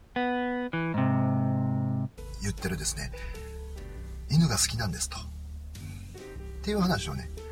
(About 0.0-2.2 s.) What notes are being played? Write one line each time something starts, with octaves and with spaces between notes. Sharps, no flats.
B3
E3
G#2 C3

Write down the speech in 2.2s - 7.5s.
言ってるですね、犬が好きなんですと。うんっていう話をね、